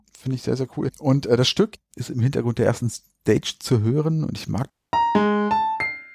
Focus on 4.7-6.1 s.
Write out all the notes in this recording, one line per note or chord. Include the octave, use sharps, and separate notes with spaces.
A#5
G#3
A5
C7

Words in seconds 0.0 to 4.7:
Finde ich sehr, sehr cool. Und äh, das Stück ist im Hintergrund der ersten Stage zu hören und ich mag